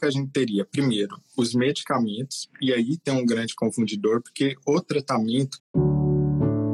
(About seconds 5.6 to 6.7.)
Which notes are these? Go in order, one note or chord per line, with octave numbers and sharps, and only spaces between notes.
D2 D3 F#3
A2 A3 D4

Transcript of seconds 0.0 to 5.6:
que a gente teria? Primeiro, os medicamentos, e aí tem um grande confundidor, porque o tratamento,